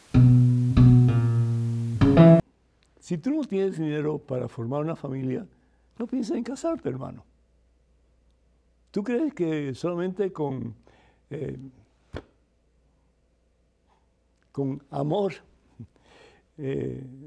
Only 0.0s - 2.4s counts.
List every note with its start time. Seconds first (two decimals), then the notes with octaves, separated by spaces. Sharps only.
0.14 B2
0.77 B2
1.08 A#2
2.01 C#3
2.17 E3